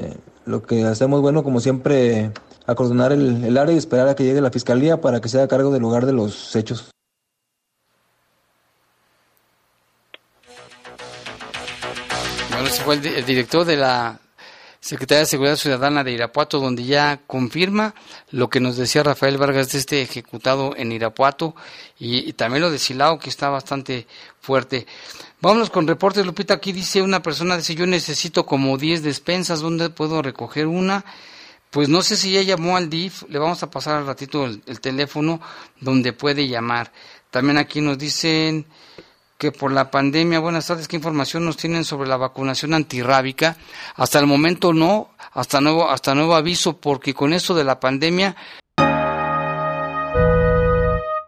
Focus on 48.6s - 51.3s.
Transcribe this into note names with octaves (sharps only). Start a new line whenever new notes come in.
D#2 C#4 D#5 D#6
E1 A1 E3 B4